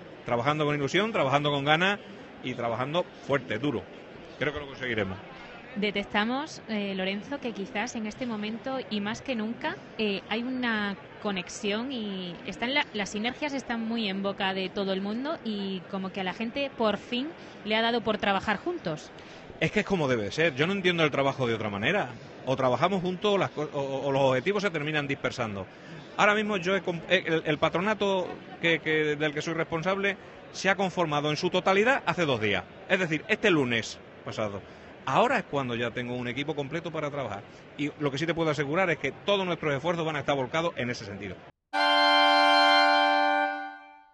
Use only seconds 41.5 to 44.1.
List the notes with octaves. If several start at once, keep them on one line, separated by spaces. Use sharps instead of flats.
D4 F5 G5 C6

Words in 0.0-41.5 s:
trabajando con ilusión, trabajando con ganas y trabajando fuerte, duro. Creo que lo conseguiremos. Detectamos, eh, Lorenzo, que quizás en este momento y más que nunca eh, hay una conexión y están la, las sinergias están muy en boca de todo el mundo y como que a la gente por fin le ha dado por trabajar juntos. Es que es como debe ser. Yo no entiendo el trabajo de otra manera. O trabajamos juntos o, los objetivos se terminan dispersando. Ahora mismo yo el, patronato del que soy responsable se ha conformado en su totalidad hace dos días. Es decir, este lunes pasado. Ahora es cuando ya tengo un equipo completo para trabajar. Y lo que sí te puedo asegurar es que todos nuestros esfuerzos van a estar volcados en ese sentido.